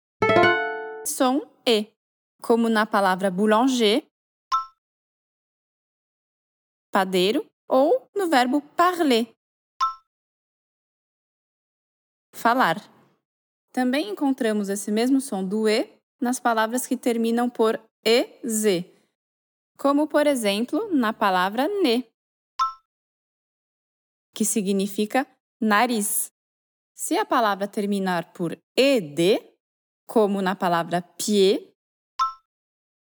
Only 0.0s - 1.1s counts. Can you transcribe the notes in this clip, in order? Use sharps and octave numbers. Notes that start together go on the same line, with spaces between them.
A4
E5
F4
F#5